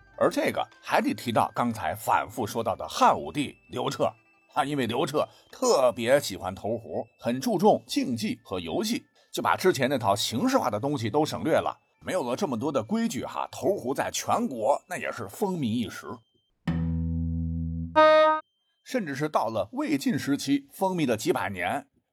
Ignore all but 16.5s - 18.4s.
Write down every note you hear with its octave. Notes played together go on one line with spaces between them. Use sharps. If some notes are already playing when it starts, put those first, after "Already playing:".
E2
D#4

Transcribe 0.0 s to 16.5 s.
而这个还得提到刚才反复说到的汉武帝刘彻啊，因为刘彻特别喜欢投壶，很注重竞技和游戏。就把之前那套形式化的东西都省略了，没有了这么多的规矩哈。投壶在全国那也是风靡一时，